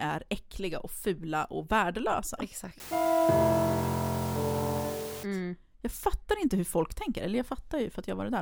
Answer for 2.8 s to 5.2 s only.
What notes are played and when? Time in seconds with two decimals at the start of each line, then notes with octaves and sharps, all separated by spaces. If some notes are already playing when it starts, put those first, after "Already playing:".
2.92 E4 F5
3.29 F1
4.34 D3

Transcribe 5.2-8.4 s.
Mm. Jag fattar inte hur folk tänker, eller jag fattar ju för att jag var där,